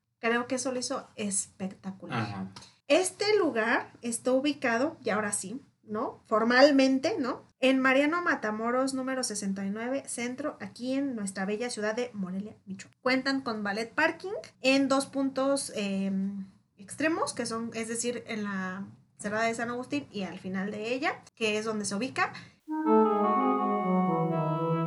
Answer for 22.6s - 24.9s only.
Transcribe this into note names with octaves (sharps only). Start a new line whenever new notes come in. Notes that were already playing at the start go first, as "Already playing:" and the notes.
D#4
A3 A4
G#4
G#3
F#4
C4
G#4
G#3 F#4
F#3
E3
D#3 E4
E3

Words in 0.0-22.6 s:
Creo que eso lo hizo espectacular. Este lugar está ubicado, y ahora sí, ¿no? Formalmente, ¿no? En Mariano Matamoros, número 69, centro, aquí en nuestra bella ciudad de Morelia, Michoacán. Cuentan con ballet parking en dos puntos em, extremos, que son, es decir, en la cerrada de San Agustín y al final de ella, que es donde se ubica.